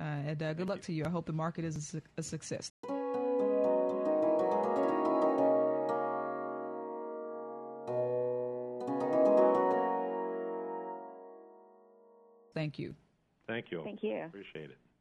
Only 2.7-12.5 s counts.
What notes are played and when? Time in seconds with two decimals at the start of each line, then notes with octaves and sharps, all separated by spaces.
2.83 B4
2.88 C#4 C#5
3.14 B3 B4
3.39 G#3 G#4
3.64 F#3 F#4
3.89 G#3 G#4
4.05 D#3 D#4
4.22 E3 E4
4.39 F#3 F#4
4.51 G#3 G#4
4.63 A#3 A#4
4.76 C#4 C#5
4.83 E4
4.88 D#3 D#4
5.05 E3 E4
5.22 D#3 D#4
5.38 C#3 C#4
5.89 A#3
7.87 B2 B3
8.80 B3
8.87 C#3 C#4
9.00 D#3 D#4
9.13 E3 E4
9.25 G#3 G#4
9.37 F#3 F#4
9.55 F#3 F#4
9.71 A#3 A#4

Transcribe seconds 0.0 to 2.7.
and uh, good luck to you. I hope the market is a, su- a success.